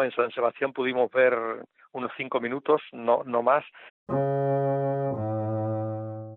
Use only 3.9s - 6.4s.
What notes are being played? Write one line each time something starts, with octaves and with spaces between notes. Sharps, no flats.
C#3
A2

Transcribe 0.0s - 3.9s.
En San Sebastián pudimos ver unos cinco minutos no no más